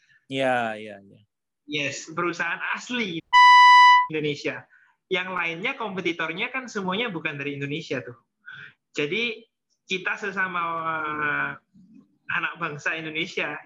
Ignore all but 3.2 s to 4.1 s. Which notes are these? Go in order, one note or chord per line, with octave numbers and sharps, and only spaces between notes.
B5